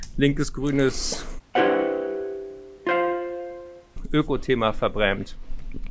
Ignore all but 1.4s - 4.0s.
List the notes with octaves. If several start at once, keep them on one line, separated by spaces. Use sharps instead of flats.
D4 E4 G4 B4 C5 F#5
F4 C5 F5